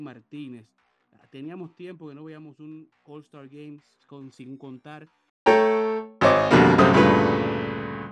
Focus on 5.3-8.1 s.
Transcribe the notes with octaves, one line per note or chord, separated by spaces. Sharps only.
A3 A4 C#5 G5 A#5
G#1 C4 C#5 D#5 D6
B1 F2 B2 D3 G3 A#3
A#1 F#2 C3 A3 C4 D#6
D2 G2 A#2 C#3 A3 B4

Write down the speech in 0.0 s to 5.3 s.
Martínez. Teníamos tiempo que no veíamos un All-Star Games sin contar